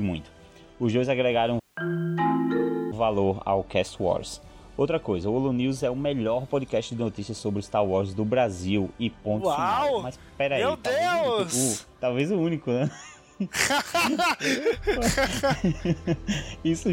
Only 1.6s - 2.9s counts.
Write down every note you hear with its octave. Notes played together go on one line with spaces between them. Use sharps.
E3 F4
A3 C4 E4 G#5 A#6
F4 A4 A#4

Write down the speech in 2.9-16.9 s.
valor ao Cast Wars. Outra coisa, o Holo News é o melhor podcast de notícias sobre Star Wars do Brasil e ponto Uau! final. Mas peraí, Meu talvez o único- Deus! o- talvez o único, né? Isso